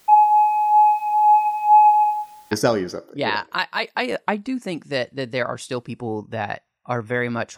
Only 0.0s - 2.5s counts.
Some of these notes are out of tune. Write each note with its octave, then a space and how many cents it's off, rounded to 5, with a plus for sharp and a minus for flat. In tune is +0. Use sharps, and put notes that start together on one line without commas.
G#5 +30